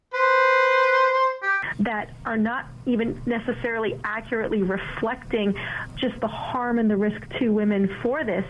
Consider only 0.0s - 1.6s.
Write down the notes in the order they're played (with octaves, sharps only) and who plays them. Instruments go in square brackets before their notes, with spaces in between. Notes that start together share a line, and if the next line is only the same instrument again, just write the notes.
[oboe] B4 [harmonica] C5
[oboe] G4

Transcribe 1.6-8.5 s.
that are not even necessarily accurately reflecting just the harm and the risk to women for this.